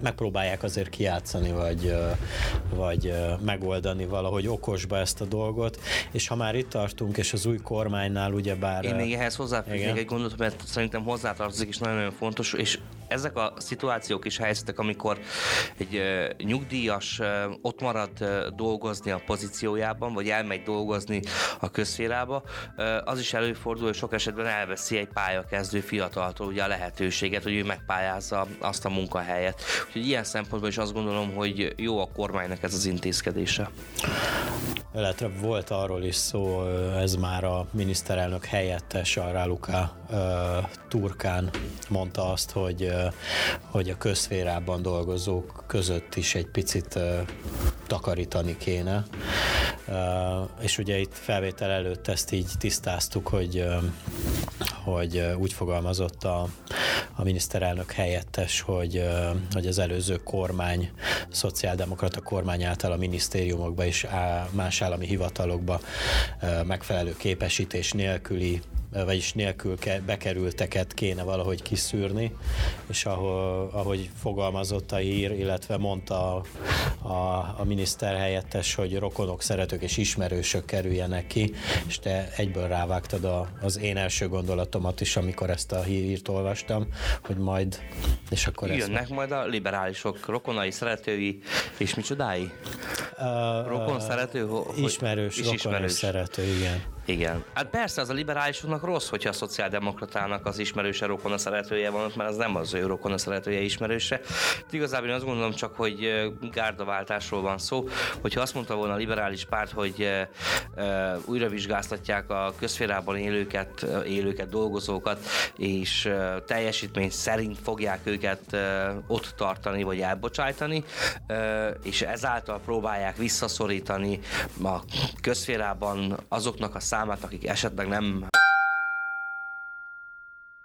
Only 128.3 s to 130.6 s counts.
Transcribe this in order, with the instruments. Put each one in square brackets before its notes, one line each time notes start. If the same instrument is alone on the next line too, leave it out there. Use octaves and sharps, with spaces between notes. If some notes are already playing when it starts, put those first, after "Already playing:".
[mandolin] G5 [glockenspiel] F6